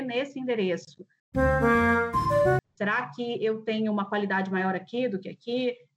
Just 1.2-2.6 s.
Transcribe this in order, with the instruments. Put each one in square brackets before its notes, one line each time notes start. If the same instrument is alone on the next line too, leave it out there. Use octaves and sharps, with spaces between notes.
[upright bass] D2 [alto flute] C4
[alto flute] A#3
[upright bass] F2
[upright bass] A1 D2 [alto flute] C6
[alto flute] D5
[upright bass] C3 [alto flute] F#4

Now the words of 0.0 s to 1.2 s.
nesse endereço?